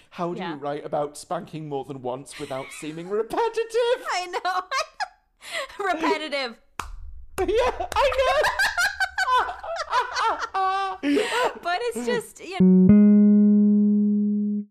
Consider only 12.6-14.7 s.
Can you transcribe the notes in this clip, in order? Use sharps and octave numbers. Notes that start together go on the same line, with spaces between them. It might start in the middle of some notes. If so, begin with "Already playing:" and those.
Already playing: F#3
G#3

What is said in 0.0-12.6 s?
how do Yeah. you write about spanking more than once without seeming repetitive? I know. Repetitive. yeah, I know. but it's just you